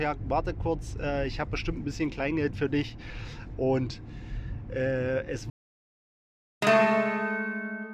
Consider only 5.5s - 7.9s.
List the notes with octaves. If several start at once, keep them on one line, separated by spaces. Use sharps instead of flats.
G#3 A3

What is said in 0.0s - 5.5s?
ja, warte kurz, äh, ich habe bestimmt ein bisschen Kleingeld für dich. Und äh, es